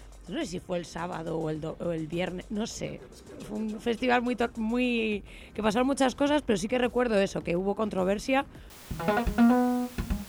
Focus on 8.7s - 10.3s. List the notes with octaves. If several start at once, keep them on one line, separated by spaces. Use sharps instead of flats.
D#3
E3
G#3
A#3
G#3
A#3
B3
A#3
G#3